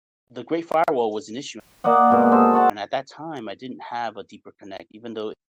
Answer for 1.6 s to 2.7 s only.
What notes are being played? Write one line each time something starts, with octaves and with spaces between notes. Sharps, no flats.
A#3 D5 D#5 F#5
B2 G#3 A#3
A4 C5 D#5
F#4 F#5 A5